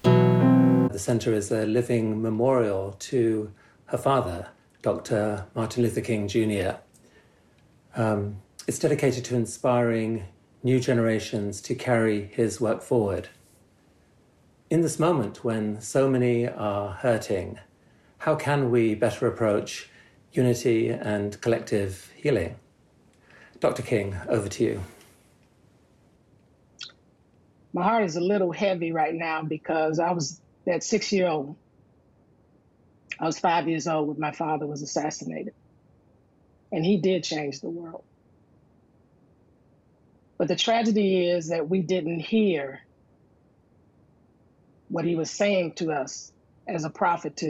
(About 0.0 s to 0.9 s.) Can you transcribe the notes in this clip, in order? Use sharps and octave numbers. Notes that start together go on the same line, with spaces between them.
B2 E3 F#3
C4